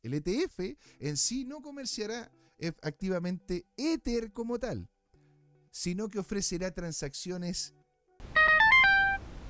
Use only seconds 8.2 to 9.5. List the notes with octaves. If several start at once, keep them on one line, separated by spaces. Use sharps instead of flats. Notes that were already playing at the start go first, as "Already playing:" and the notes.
D#5
D#5
A5
C6
G5